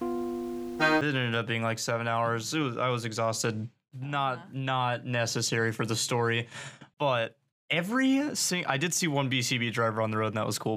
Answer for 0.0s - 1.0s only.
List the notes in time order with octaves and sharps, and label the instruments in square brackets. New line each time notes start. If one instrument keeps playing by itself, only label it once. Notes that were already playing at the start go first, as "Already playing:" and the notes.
[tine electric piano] B3 F4
[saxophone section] D#3 D#4